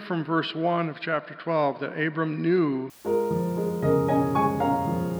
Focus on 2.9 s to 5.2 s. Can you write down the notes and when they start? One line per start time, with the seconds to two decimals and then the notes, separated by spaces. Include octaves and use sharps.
3.05 G#3 F4 A#4
3.31 F3
3.57 G#3
3.82 C#3 A#4 D#5
4.08 C#4 D#5 G#5
4.35 G#3 G#5 C#6
4.60 C#4 F5 A#5
4.87 F3